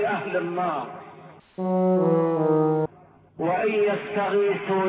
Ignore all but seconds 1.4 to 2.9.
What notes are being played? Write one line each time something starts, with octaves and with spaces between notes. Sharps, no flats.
F#3
E3
D#3